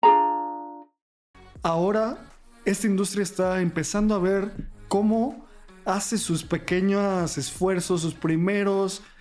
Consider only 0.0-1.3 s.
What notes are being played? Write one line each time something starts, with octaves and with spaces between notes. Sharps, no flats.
D4 F4 G#4 A#5